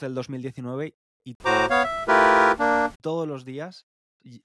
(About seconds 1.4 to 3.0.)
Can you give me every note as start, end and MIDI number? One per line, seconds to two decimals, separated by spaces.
1.45 1.66 45
1.45 1.66 66
1.45 1.66 72
1.45 1.66 82
1.45 1.66 86
1.70 1.83 59
1.70 1.83 73
1.70 1.83 77
1.83 2.04 76
2.08 2.52 57
2.08 2.52 64
2.08 2.52 65
2.08 2.52 67
2.08 2.52 70
2.08 2.52 71
2.59 2.86 58
2.59 2.86 62